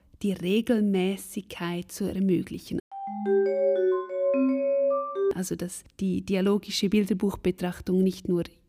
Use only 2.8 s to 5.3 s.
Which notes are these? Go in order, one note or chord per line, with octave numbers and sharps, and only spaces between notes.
G5
G#3
G4
C#5
F#4
C6
C#5
C4
C#5
D6
G4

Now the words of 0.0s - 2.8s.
die Regelmäßigkeit zu ermöglichen.